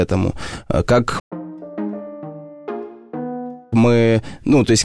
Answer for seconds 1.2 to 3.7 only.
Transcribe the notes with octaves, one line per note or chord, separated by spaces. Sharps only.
F3 D#4
D4
G#3 D#4
D4
D#3
A#3 F4 G#4
D#3 B3